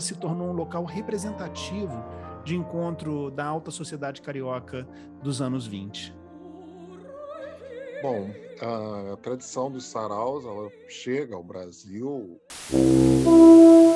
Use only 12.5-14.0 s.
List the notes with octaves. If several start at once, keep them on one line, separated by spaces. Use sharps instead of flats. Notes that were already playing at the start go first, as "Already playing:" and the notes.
C2
E4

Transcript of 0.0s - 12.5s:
se tornou um local representativo de encontro da alta sociedade carioca dos anos 20. Bom, a tradição dos saraus ela chega ao Brasil